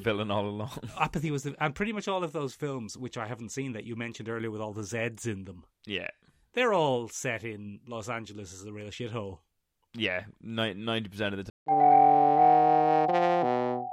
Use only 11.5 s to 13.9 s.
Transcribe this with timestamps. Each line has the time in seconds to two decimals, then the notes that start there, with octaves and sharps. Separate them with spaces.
11.68 D3 G5
11.80 F#5
11.91 G5
12.38 D#3 F#5
13.08 F3
13.43 B2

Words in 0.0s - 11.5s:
much- villain all along. Apathy was, the, and pretty much all of those films, which I haven't seen that you mentioned earlier, with all the Z's in them, yeah, they're all set in Los Angeles as a real shithole. Yeah. Ninety percent of the